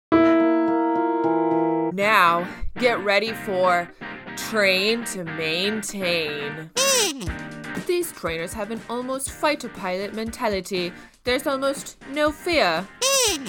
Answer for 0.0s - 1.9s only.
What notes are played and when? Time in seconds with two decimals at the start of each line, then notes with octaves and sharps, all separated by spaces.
0.12 A#3 E4
0.40 A#3
0.68 A#3
0.95 F4
1.24 E3
1.51 E3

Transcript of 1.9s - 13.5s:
Now, get ready for Train to Maintain. These trainers have an almost fighter pilot mentality. There's almost no fear.